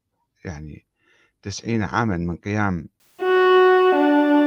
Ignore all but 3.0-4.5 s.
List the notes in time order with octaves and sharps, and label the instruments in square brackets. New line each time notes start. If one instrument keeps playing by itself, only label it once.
[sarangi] F#4
D4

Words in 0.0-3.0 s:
يعني تسعين عاما من قيام